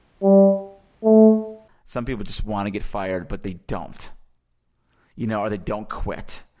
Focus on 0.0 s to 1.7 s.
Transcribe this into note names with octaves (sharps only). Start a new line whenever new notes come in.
G3
A3